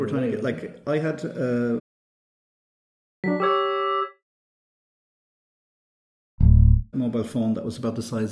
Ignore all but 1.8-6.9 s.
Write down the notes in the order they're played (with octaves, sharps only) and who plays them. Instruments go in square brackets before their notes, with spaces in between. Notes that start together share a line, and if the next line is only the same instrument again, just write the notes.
[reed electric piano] F#3 D4 [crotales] B6
[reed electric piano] G4 C#5 [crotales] D6 E6 G#6
[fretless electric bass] D1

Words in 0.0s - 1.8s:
were trying to get like I had a